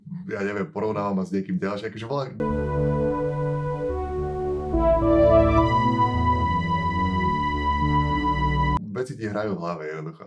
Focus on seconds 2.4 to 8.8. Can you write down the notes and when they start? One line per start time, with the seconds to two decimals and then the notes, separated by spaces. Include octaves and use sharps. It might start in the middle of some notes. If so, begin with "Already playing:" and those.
Already playing: D3 A3 B4
2.49 D2
2.77 D3
3.04 D3
3.32 D3
3.61 D3
3.89 D2 F#4
4.17 D2
4.45 D2
4.73 A1 E4
5.01 A2 D5
5.19 D5
5.29 A2 E5
5.48 D6
5.57 B2 B5
5.85 B3
6.14 E2
6.42 F#2
6.69 F#2
6.97 F#2
7.25 D2
7.54 D2
7.81 D3
8.09 B1
8.37 B1